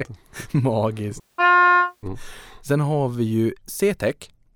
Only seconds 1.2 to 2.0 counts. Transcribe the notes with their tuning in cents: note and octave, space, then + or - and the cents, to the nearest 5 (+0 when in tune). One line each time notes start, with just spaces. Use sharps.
F4 +30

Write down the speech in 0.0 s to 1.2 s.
Magiskt.